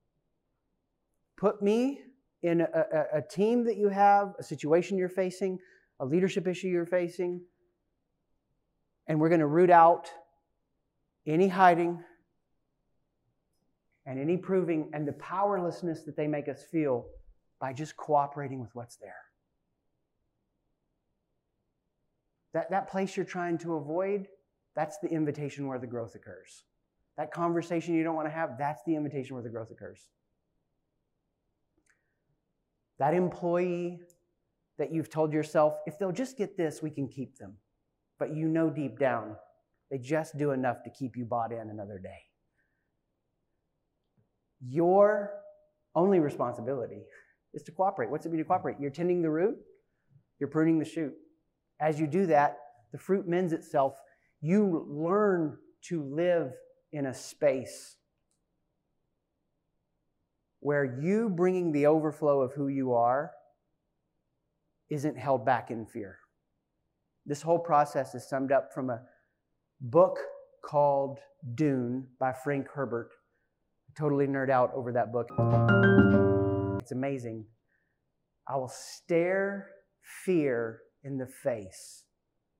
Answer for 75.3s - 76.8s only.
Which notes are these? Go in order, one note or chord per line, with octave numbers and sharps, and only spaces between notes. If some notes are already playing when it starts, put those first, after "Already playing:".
Already playing: D#6
A#2
A#2
G3 F6
G3 G6
G2 F6
G3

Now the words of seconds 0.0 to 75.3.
Put me in a, a, a, team that you have, a situation you're facing, a leadership issue you're facing, and we're going to root out any hiding and any proving and the powerlessness that they make us feel by just cooperating with what's there. That, that place you're trying to avoid, that's the invitation where the growth occurs. That conversation you don't want to have, that's the invitation where the growth occurs. That employee that you've told yourself, if they'll just get this, we can keep them. But you know deep down, they just do enough to keep you bought in another day. Your only responsibility is to cooperate. What's it mean to cooperate? You're tending the root, you're pruning the shoot. As you do that, the fruit mends itself. You learn to live in a space where you bringing the overflow of who you are isn't held back in fear. This whole process is summed up from a book called Dune by Frank Herbert. I totally nerd out over that book.